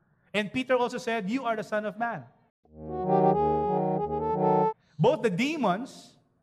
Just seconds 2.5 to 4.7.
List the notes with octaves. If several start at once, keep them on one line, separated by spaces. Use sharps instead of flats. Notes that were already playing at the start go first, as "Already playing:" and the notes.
D#2
F#4
D#3 F#3
G4
G4
D#2 G#4
D#3 F#3
D#2 G#4
G#4
A4
D#3 F#3
A4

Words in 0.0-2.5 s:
And Peter also said, You are the Son of Man.